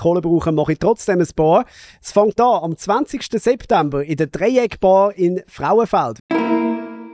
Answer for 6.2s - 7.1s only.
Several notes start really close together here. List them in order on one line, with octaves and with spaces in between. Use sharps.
E4 A#4 A#3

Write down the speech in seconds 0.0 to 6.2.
Kohle brauche, mache ich trotzdem ein paar. Es fängt an am 20. September in der Dreieckbar in Frauenfeld.